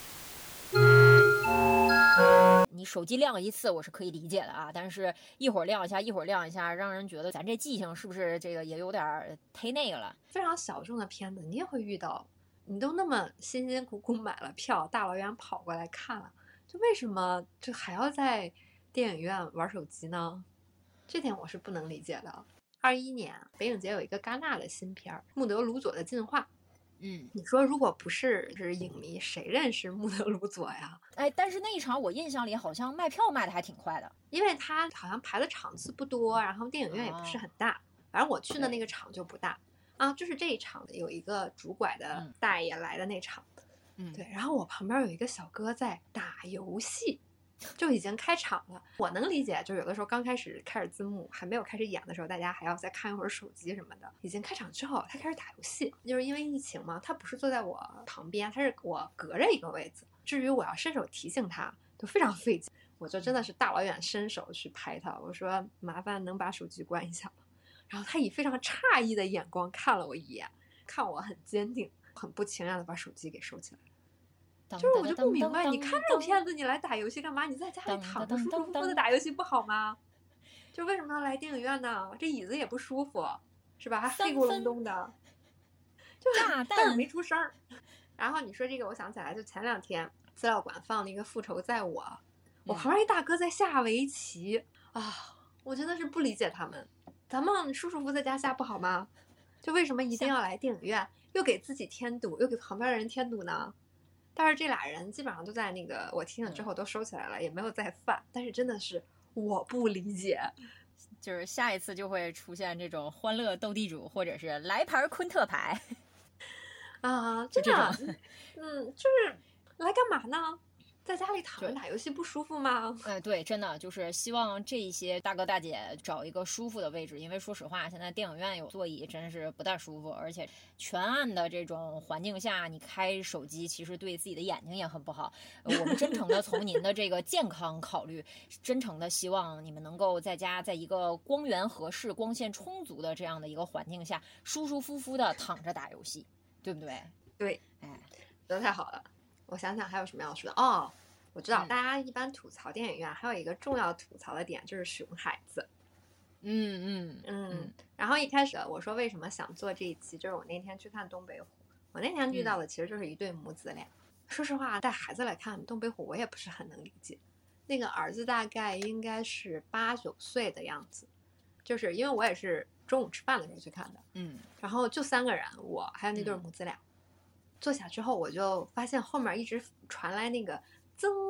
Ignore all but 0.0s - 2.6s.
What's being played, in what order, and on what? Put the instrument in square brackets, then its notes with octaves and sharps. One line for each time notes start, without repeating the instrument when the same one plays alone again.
[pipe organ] B2 F6 [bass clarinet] G#4
[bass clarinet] D#2 [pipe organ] A5
[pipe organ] F6 G#6
[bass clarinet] F#3 [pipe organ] B4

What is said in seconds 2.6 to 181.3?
你手机亮一次我是可以理解的啊，但是一会儿亮一下，一会儿亮一下，让人觉得咱这记性是不是这个也有点儿忒那个了？非常小众的片子，你也会遇到。你都那么辛辛苦苦买了票，大老远跑过来看了，就为什么就还要在电影院玩手机呢？这点我是不能理解的。二一年北影节有一个戛纳的新片儿《穆德鲁佐的进化》，嗯，你说如果不是是影迷，谁认识穆德鲁佐呀？哎，但是那一场我印象里好像卖票卖的还挺快的。因为他好像排的场次不多，然后电影院也不是很大，反正我去的那个场就不大啊，就是这一场有一个拄拐的嗯大爷来的那场，嗯，对，然后我旁边有一个小哥在打游戏，就已经开场了。我能理解，就有的时候刚开始开始字幕还没有开始演的时候，大家还要再看一会儿手机什么的。已经开场之后，他开始打游戏，就是因为疫情嘛，他不是坐在我旁边，他是我隔着一个位子。至于我要伸手提醒他，就非常费劲。我就真的是大老远伸手去拍他，我说麻烦能把手机关一下吗？然后他以非常诧异的眼光看了我一眼，看我很坚定，很不情愿的把手机给收起来。当就是我就不明白，你看这种片子，你来打游戏干嘛？你在家里躺着舒舒服服的打游戏不好吗？就为什么要来电影院呢？这椅子也不舒服，是吧？还黑咕隆咚的，就是炸 但是弹没出声儿。然后你说这个，我想起来，就前两天资料馆放那个《复仇在我》，我旁边一大哥在下围棋啊，我真的是不理解他们。咱们舒舒服服在家下不好吗？就为什么一定要来电影院，又给自己添堵，又给旁边的人添堵呢？但是这俩人基本上都在那个我听了之后都收起来了，也没有再犯。但是真的是我不理解，就是下一次就会出现这种欢乐斗地主，或者是来盘昆特牌啊， 真的，嗯，就是来干嘛呢？在家里躺着打游戏不舒服吗？哎，对，真的就是希望这一些大哥大姐找一个舒服的位置，因为说实话，现在电影院有座椅真是不大舒服，而且全暗的这种环境下，你开手机其实对自己的眼睛也很不好。我们真诚的从您的这个健康考虑，真诚的希望你们能够在家，在一个光源合适、光线充足的这样的一个环境下，舒舒服服的躺着打游戏，对不对？对，哎，说的太好了。我想想还有什么要说的哦，我知道大家一般吐槽电影院还有一个重要吐槽的点就是熊孩子，嗯嗯嗯。然后一开始我说为什么想做这一期，就是我那天去看《东北虎》，我那天遇到的其实就是一对母子俩。说实话，带孩子来看《东北虎》，我也不是很能理解。那个儿子大概应该是八九岁的样子，就是因为我也是中午吃饭的时候去看的，嗯。然后就三个人，我还有那对母子俩。坐下之后，我就发现后面一直传来那个增